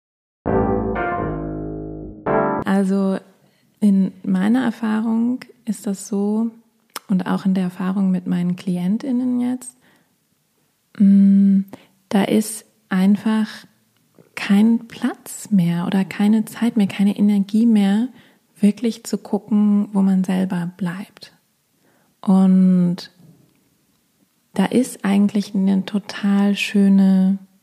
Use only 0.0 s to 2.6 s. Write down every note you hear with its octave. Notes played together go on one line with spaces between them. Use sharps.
A1 G2 G4
F4 A#4 C5 D5 F#5
G#1
D3 F3 G3 A3 C4 E4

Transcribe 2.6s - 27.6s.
Also in meiner Erfahrung ist das so, und auch in der Erfahrung mit meinen Klientinnen jetzt, mm, da ist einfach kein Platz mehr oder keine Zeit mehr, keine Energie mehr, wirklich zu gucken, wo man selber bleibt. Und da ist eigentlich eine total schöne,